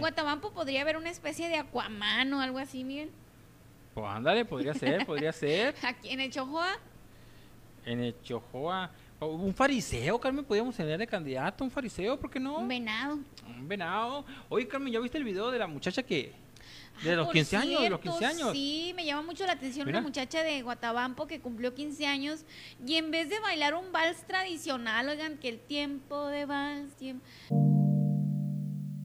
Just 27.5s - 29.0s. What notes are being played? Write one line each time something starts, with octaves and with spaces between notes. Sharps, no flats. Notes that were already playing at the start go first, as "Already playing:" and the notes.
Already playing: D3 G3 A#3